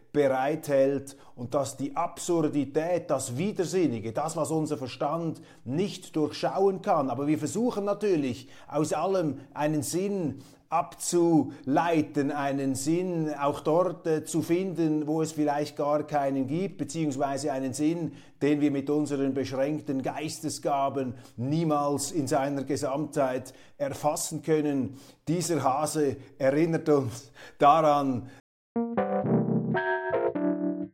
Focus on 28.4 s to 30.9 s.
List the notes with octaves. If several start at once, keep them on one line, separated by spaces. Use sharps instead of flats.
A#3
G3 B4 C5 D5 F#5
C3 E3 G3 A3 A#3
F#4 E5 A#5 G6 G#6
F4 G#4 A#4 C5 E5
F#3 D4 E4